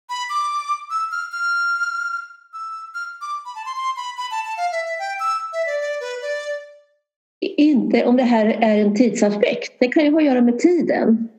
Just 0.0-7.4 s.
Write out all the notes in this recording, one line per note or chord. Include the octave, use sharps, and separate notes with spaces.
B5
D6
E6
F6
F6
E6
F6
D6
B5
A5
C6
C6
B5
B5
A5
A5
F5
E5
E5
G5
E6
E5
D5
D5
B4
D5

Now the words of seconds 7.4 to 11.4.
inte om det här är en tidsaspekt. Det kan ju ha att göra med tiden.